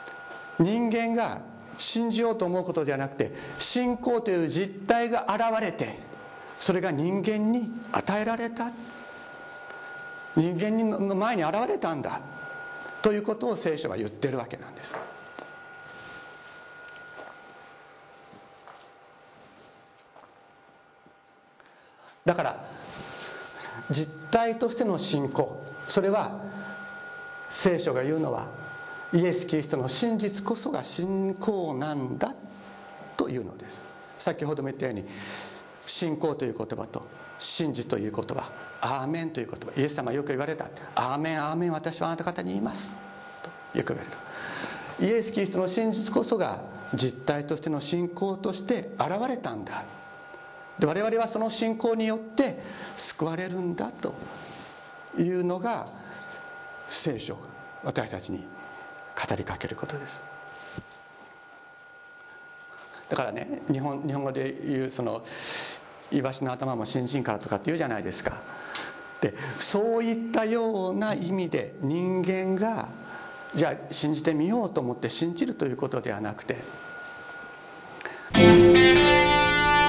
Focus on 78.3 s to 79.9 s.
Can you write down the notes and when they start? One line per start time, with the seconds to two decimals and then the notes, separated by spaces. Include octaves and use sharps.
78.35 A1 G#2 F3 A3
78.76 C4
78.96 D4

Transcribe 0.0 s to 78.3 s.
人間が信じようと思うことではなくて信仰という実体が現れてそれが人間に与えられた。人間の前に現れたんだ。ということを聖書は言ってるわけなんです。だから実体としての信仰それは聖書が言うのはイエス・キリストの真実こそが信仰なんだというのです。先ほども言ったように信仰という言葉と真実という言葉アーメンという言葉イエス様はよく言われた。アーメンアーメン私はあなた方に言います。とよく言われた。イエス・キリストの真実こそが実体としての信仰として現れたんだ。で我々はその信仰によって救われるんだというのが聖書私たちに語りかけることです。だからね日本日本語で言うそのイワシの頭も新人からとかって言うじゃないですか。でそういったような意味で人間がじゃあ信じてみようと思って信じるということではなくて